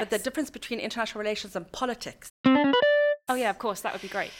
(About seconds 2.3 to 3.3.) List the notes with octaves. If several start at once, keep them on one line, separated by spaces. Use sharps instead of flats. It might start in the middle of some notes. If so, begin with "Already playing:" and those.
C4
D4
C#4
B4
D5